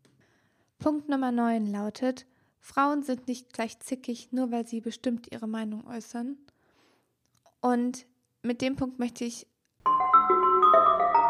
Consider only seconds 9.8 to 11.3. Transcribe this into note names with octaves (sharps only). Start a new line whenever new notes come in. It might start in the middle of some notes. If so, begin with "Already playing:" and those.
C6
F#5
E6
F#4
C6
D#6
E5
D6
F5
A#5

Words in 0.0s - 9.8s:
Punkt Nummer 9 lautet, Frauen sind nicht gleich zickig, nur weil sie bestimmt ihre Meinung äußern. Und mit dem Punkt möchte ich